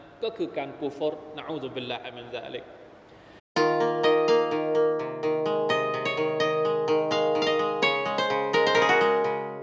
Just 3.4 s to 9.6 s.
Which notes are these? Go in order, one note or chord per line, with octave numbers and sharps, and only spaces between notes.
D#3 F4
A#3
D#3 D#5
A#3 F5
D#3
A#3
C3
D#3
G#3
C3 D#5
C3
C#5
D#3
D#3 D#5
G#3
D#3
G#3 F5
D#3
D#5 F5
G#3
C#3 C#5
G#3
C5
C#3
G#3 A#4
C5
C#3 A#4
G#4
F#4
G#3
C#3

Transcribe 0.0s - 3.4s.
ก็คือการกูฟรนะอูซุบิลลาฮิมินซาลิก